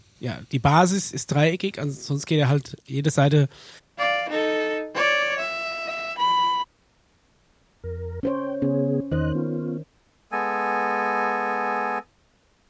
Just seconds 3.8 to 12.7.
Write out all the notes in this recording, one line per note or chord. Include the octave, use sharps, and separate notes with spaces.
D5 F5
D#4 A4
C#5 D5
E5
B5
F2 A#4
C#4 C5 C#5 G5
C#3 B3 C#4 G#4
E2 D#3 C5 D#5 F#6
B3 C#4 F4
G#3 B3 A4 G#5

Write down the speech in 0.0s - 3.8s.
ja, die Basis ist dreieckig, also sonst geht er halt jede Seite